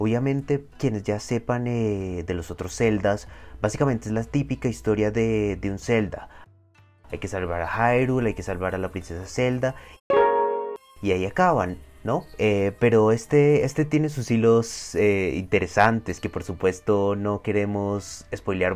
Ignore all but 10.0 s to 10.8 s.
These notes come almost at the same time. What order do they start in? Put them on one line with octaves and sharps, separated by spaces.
C#5 G#4 A#4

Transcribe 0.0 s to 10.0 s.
Obviamente quienes ya sepan eh, de los otros celdas, básicamente es la típica historia de, de un celda hay que salvar a Hyrule, hay que salvar a la princesa Zelda